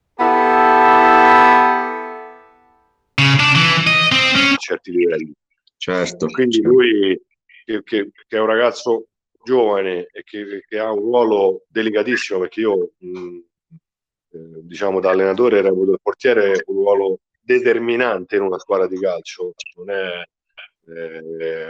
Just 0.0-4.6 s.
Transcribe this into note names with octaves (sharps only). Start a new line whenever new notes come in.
B3 E4 G4 A4
C#3
D4
E3
D#5
C4
C#4